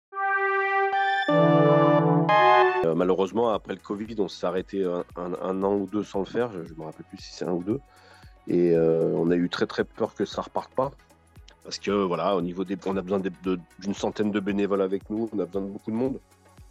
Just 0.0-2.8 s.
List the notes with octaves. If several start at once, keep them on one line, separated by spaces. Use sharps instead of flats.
G4
G5 A6
D3 E3 D4 D5
F#4 D#5 G#5 A5 C6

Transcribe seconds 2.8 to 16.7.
euh, malheureusement, après le Covid, on s'est arrêté un, an ou deux sans le faire. Je ne me rappelle plus si c'est un ou deux. Et euh, on a eu très très peur que ça reparte pas. Parce que voilà, au niveau des, on a besoin d'une centaine de bénévoles avec nous, on a besoin de beaucoup de monde,